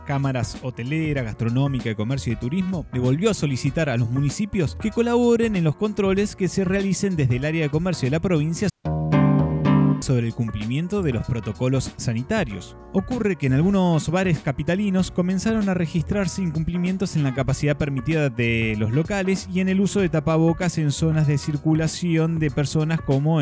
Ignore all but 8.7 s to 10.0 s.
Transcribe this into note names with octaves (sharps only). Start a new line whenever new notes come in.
D#2
D3 G3 C4
D#2
D3 G3 C4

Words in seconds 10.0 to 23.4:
sobre el cumplimiento de los protocolos sanitarios. Ocurre que en algunos bares capitalinos comenzaron a registrarse incumplimientos en la capacidad permitida de los locales y en el uso de tapabocas en zonas de circulación de personas como